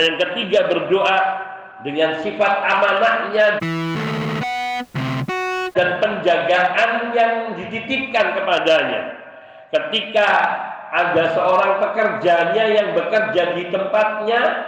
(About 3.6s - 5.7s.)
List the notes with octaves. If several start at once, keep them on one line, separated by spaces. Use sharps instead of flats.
E3
D#2 A3
B3 F#5
D2 C3
F#4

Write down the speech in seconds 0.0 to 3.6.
yang ketiga berdoa dengan sifat amanahnya